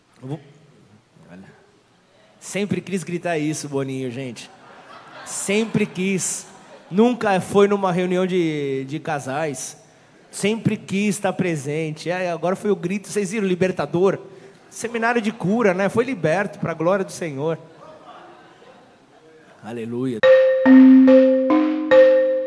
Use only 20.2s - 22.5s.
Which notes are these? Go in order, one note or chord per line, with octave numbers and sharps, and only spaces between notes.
C5
C4
C5
D#4
C5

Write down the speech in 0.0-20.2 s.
Sempre quis gritar isso, Boninho, gente. Sempre quis. Nunca foi numa reunião de, de casais. Sempre quis estar presente. É, agora foi o grito, vocês viram, libertador. Seminário de cura, né? Foi liberto para a glória do Senhor. Aleluia,